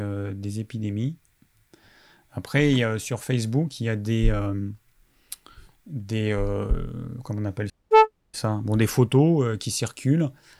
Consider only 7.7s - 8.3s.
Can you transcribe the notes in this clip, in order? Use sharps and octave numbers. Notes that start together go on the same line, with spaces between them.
A4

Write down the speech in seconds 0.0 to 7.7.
des épidémies. Après, sur Facebook, il y a des, des comment on appelle